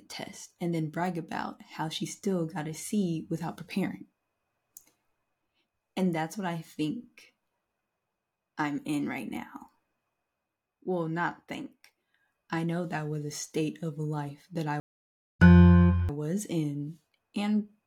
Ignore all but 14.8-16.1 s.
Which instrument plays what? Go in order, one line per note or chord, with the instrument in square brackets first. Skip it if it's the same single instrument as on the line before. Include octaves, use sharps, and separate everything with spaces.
[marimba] F2 F#6 [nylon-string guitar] F3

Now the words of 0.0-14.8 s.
test and then brag about how she still got a C without preparing. And that's what I think I'm in right now. Well, not think. I know that was a state of life that I